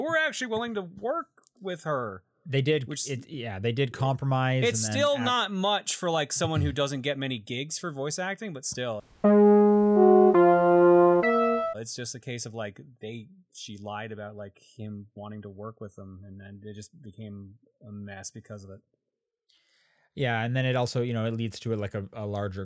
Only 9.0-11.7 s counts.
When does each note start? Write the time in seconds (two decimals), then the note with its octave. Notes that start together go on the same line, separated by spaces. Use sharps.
9.24 G#3
9.97 F#4
10.34 F3 F4
11.23 A#3 E5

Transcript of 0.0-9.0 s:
were actually willing to work with her. They did, Which- it, yeah, they did compromise. It's and then still not much for like someone who doesn't get many gigs for voice acting, but still,